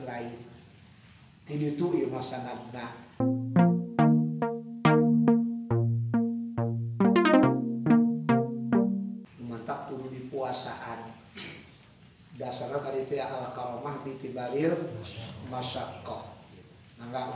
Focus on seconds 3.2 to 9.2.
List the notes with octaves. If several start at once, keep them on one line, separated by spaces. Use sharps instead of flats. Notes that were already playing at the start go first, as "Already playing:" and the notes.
Already playing: A#2 C4
F3 A#3
D#3 A#3
A#3
D#3 A#3
A#3
A#2
A#3
A#2
G3 A#3
F4
D#4
C4
C3 A#3
D#3 A#3
C3 A#3
G3 A#3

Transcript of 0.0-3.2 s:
lain. Ti ditu ieu mah sanadna